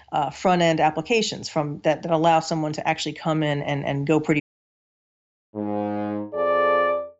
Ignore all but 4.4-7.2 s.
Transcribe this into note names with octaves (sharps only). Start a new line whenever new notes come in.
G#2
F2 G#4 A4 D5